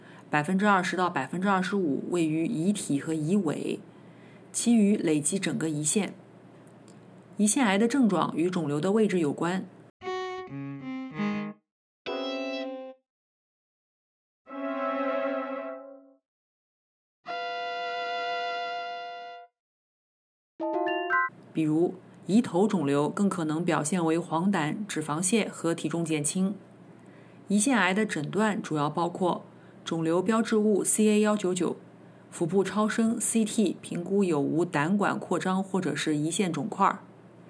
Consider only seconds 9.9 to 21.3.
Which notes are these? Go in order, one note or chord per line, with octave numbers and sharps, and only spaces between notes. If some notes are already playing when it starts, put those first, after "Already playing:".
F#4
C#3
C4
D#3 G#3
C4 C#4 F#4 G#4 B4 E5
C4 C#4 E5
B4 F5
E4 D#5 A5
F4 F#4 F5
A6 F7
C6 E6 F#6 G6 B6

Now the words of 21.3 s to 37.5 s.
比如胰头肿瘤更可能表现为黄疸、脂肪腺和体重减轻。胰腺癌的诊断主要包括 肿瘤标志物 CA 幺九九。腹部超声 CT 评估有无胆管扩张或者是胰腺肿块，